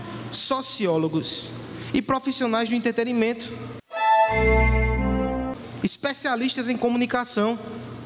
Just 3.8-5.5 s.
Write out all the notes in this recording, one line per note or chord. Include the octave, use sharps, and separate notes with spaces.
E5 A5
B1 A3 C7
C2 C4